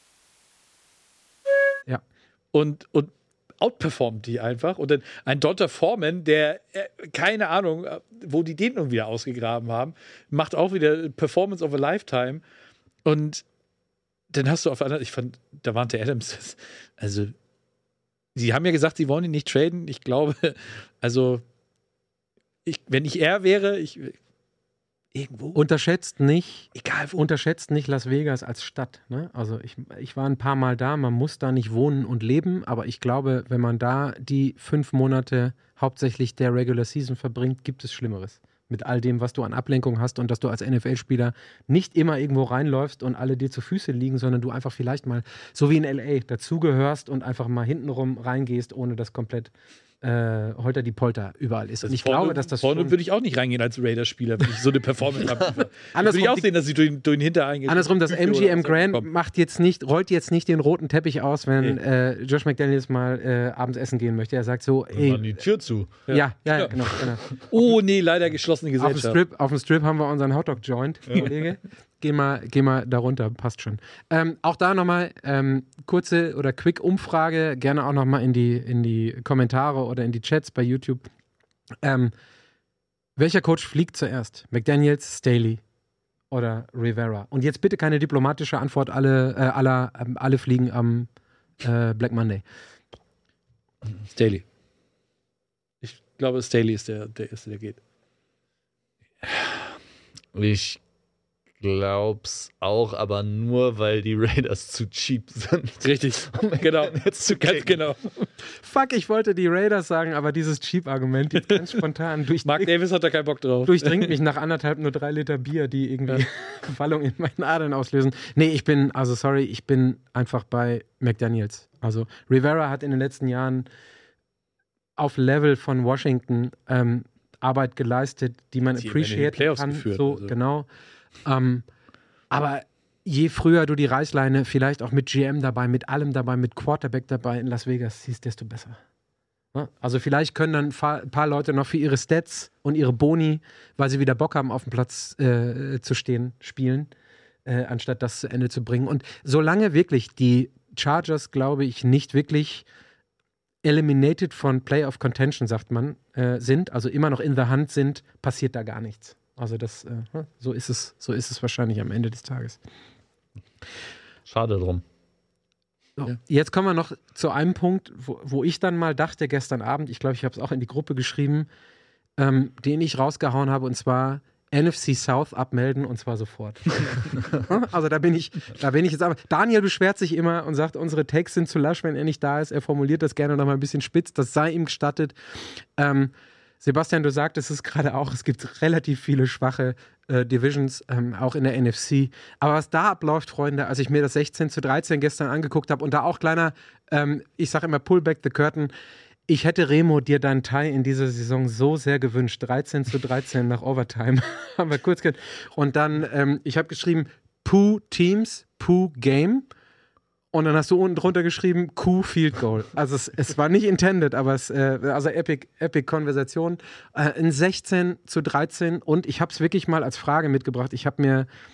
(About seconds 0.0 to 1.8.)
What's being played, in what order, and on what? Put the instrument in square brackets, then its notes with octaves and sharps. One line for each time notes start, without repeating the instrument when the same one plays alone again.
[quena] C#5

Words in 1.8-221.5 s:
Ja. und, und outperformt die einfach. Und dann ein Donta Foreman, der, äh, keine Ahnung, äh, wo die den nun wieder ausgegraben haben, macht auch wieder Performance of a Lifetime. Und dann hast du auf einer, ich fand, da waren der Adams, also, sie haben ja gesagt, sie wollen ihn nicht traden. Ich glaube, also, ich, wenn ich er wäre, ich, irgendwo. Unterschätzt nicht, egal wo. unterschätzt nicht Las Vegas als Stadt. Ne? Also ich, ich war ein paar Mal da, man muss da nicht wohnen und leben, aber ich glaube, wenn man da die fünf Monate hauptsächlich der Regular Season verbringt, gibt es Schlimmeres. Mit all dem, was du an Ablenkung hast und dass du als NFL-Spieler nicht immer irgendwo reinläufst und alle dir zu Füße liegen, sondern du einfach vielleicht mal, so wie in LA, dazugehörst und einfach mal hintenrum reingehst, ohne das komplett äh, Holter die Polter überall ist. Und ich vorne, glaube, dass das vorne würde ich auch nicht reingehen als Raiders-Spieler, wenn ich so eine Performance habe. würde ich auch sehen, dass sie durch, durch den Hintereingang. Andersrum, das MGM Grand macht jetzt nicht, rollt jetzt nicht den roten Teppich aus, wenn Nee. äh, Josh McDaniels mal äh, abends essen gehen möchte. Er sagt so, ey, die Tür zu. ja, ja, ja, Ja. genau, genau. Oh nee, leider geschlossene Auf dem, Gesellschaft. Strip, auf dem Strip haben wir unseren Hotdog-Joint, Kollege. Geh mal, geh mal darunter, passt schon. Ähm, auch da nochmal ähm, kurze oder Quick-Umfrage, gerne auch nochmal in die, in die Kommentare oder in die Chats bei YouTube. Ähm, welcher Coach fliegt zuerst? McDaniels, Staley oder Rivera? Und jetzt bitte keine diplomatische Antwort, alle, äh, aller, ähm, alle fliegen am äh, Black Monday. Staley. Ich glaube, Staley ist der, der Erste, der geht. Ich glaub's auch, aber nur, weil die Raiders zu cheap sind. Richtig, genau. Jetzt zu Ganz genau. Fuck, ich wollte die Raiders sagen, aber dieses Cheap-Argument jetzt ganz spontan durch Mark Davis hat da keinen Bock drauf. durchdringt mich nach anderthalb nur drei Liter Bier, die irgendwie Wallung in meinen Adern auslösen. Nee, ich bin, also sorry, ich bin einfach bei McDaniels. Also Rivera hat in den letzten Jahren auf Level von Washington ähm, Arbeit geleistet, die man Sie haben in den appreciate Playoffs kann. geführt, so, also. genau. Ähm, aber je früher du die Reißleine vielleicht auch mit GM dabei, mit allem dabei, mit Quarterback dabei in Las Vegas siehst, desto besser. Ja, Also vielleicht können dann ein paar, paar Leute noch für ihre Stats und ihre Boni, weil sie wieder Bock haben, auf dem Platz äh, zu stehen, spielen, äh, anstatt das zu Ende zu bringen. Und solange wirklich die Chargers, glaube ich, nicht wirklich eliminated von Playoff Contention, sagt man, äh, sind, also immer noch in the Hand sind, passiert da gar nichts. Also das, äh, so ist es, so ist es wahrscheinlich am Ende des Tages. Schade drum. So, Ja. Jetzt kommen wir noch zu einem Punkt, wo, wo ich dann mal dachte gestern Abend, ich glaube, ich habe es auch in die Gruppe geschrieben, ähm, den ich rausgehauen habe, und zwar NFC South abmelden und zwar sofort. also da bin ich, da bin ich jetzt aber. Daniel beschwert sich immer und sagt, unsere Takes sind zu lasch, wenn er nicht da ist. Er formuliert das gerne noch mal ein bisschen spitz. Das sei ihm gestattet. Ähm, Sebastian, du sagtest es gerade auch, es gibt relativ viele schwache äh, Divisions, ähm, auch in der NFC. Aber was da abläuft, Freunde, als ich mir das 16 zu 13 gestern angeguckt habe und da auch kleiner, ähm, ich sage immer, pull back the curtain. Ich hätte Remo dir deinen Tie in dieser Saison so sehr gewünscht. 13 zu 13 nach Overtime. Haben wir kurz gehört. Und dann, ähm, ich habe geschrieben, Pooh Teams, Pooh Game. Und dann hast du unten drunter geschrieben, Q Field Goal. Also es, es war nicht intended, aber es, äh, also Epic, Epic Konversation. Äh, in 16 zu 13 und ich habe es wirklich mal als Frage mitgebracht. Ich habe mir,